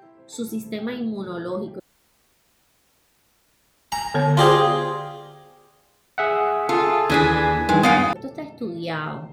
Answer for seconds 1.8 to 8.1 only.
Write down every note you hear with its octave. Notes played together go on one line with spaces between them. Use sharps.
G#5 A#5
D3 B3 C#5
F4 G4 G#4 C5 D5 C6
G#4 E5 F#5
F4 G#4 A4
D#2 E3 D4 G#4 G#6 B6
G2 D#3 E3 G#3
B3 F5 G5 D#6